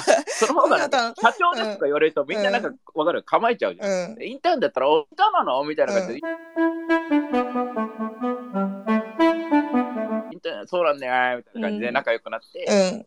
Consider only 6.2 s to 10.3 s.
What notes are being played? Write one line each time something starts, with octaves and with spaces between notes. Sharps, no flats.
E4
E4
E4
D4
B3
B3
A3
A3
B3
G3
A3
E4
D4
B3
A3
A3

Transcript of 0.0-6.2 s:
その方がなんか、社長ですとか言われるとみんななんか、わかる、構えちゃうじゃん。うん。インターンだったら、おインターンなのみたいな感じで、うん。